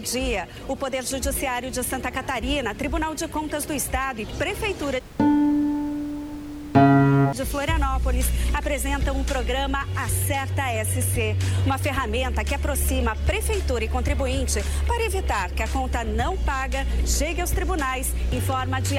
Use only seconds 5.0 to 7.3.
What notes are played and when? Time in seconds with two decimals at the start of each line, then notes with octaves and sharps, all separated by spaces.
5.20 D4
6.75 C#3